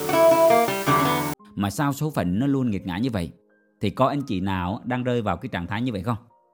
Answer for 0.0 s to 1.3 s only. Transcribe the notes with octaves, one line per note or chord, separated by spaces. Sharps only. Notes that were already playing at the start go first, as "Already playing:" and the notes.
Already playing: E2 D3 F#3
F#4
E4
E4
A#3
G3
E2 D3 F#3 G3
C#4
B3